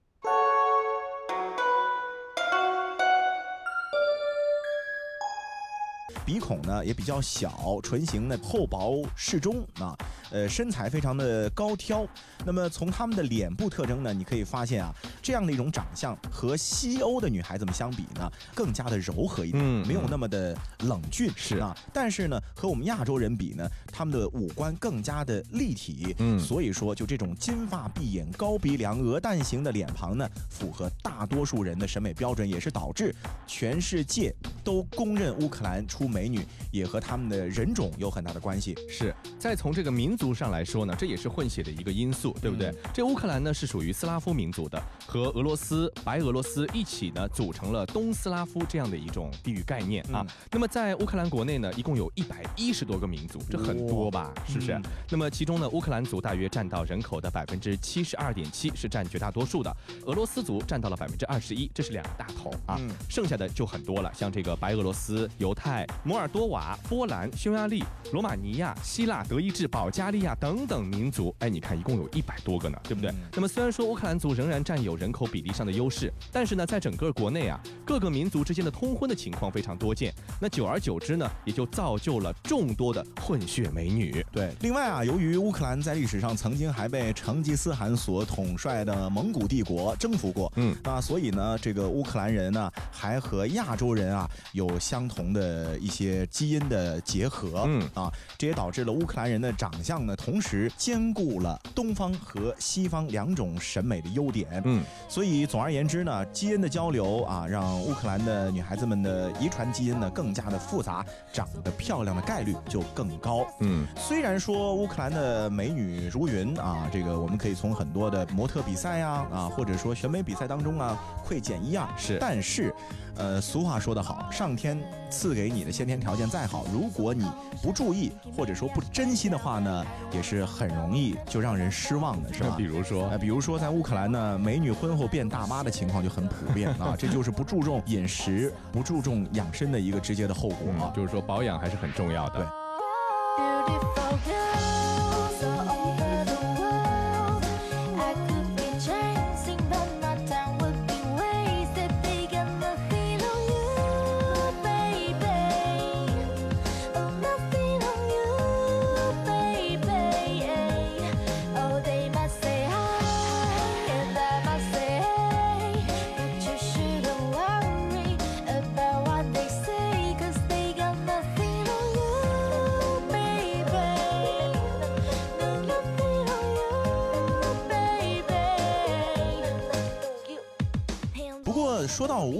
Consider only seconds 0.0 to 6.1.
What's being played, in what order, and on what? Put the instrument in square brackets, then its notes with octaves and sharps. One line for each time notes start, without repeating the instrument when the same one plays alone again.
[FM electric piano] A4 F#5 A5 [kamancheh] C#5
[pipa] F#3
B4
F5
F#4
F#5
[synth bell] F6
D5
G#6
G#5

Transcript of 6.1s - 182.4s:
鼻孔呢也比较小，唇形呢厚薄适中啊。呃，身材非常的高挑。那么从他们的脸部特征呢，你可以发现啊，这样的一种长相和西欧的女孩子们相比呢，更加的柔和一点，没有那么的冷峻是啊。但是呢，和我们亚洲人比呢，他们的五官更加的立体。嗯。所以说，就这种金发碧眼、高鼻梁、鹅蛋型的脸庞呢，符合大多数人的审美标准，也是导致全世界都公认乌克兰出美女，也和他们的人种有很大的关系。是。再从这个民族上来说呢，这也是混血的一个因素，对不对？这乌克兰呢是属于斯拉夫民族的，和俄罗斯、白俄罗斯一起呢组成了东斯拉夫这样的一种地域概念啊。那么在乌克兰国内呢，一共有一百一十多个民族，这很多吧？是不是？那么其中呢，乌克兰族大。大约占到人口的百分之七十二点七，是占绝大多数的。俄罗斯族占到了百分之二十一，这是两个大头啊。剩下的就很多了，像这个白俄罗斯、犹太、摩尔多瓦、波兰、匈牙利、罗马尼亚、希腊、德意志、保加利亚等等民族。哎，你看，一共有一百多个呢，对不对？那么虽然说乌克兰族仍然占有人口比例上的优势，但是呢，在整个国内啊，各个民族之间的通婚的情况非常多见。那久而久之呢，也就造就了众多的混血美女。对，另外啊，由于乌克兰在历史上曾经还被成吉思汗所统帅的蒙古帝国征服过，嗯，那所以呢，这个乌克兰人呢，还和亚洲人啊有相同的一些基因的结合，嗯啊，这也导致了乌克兰人的长相呢，同时兼顾了东方和西方两种审美的优点，嗯，所以总而言之呢，基因的交流啊，让乌克兰的女孩子们的遗传基因呢更加的复杂，长得漂亮的概率就更高，嗯，虽然说乌克兰的美女如云。啊，这个我们可以从很多的模特比赛呀，啊，或者说选美比赛当中啊，窥见一二。是，但是，呃，俗话说得好，上天赐给你的先天条件再好，如果你不注意或者说不珍惜的话呢，也是很容易就让人失望的，是吧？比如说，比如说在乌克兰呢，美女婚后变大妈的情况就很普遍啊，这就是不注重饮食、不注重养生的一个直接的后果啊。就是说，保养还是很重要的。对。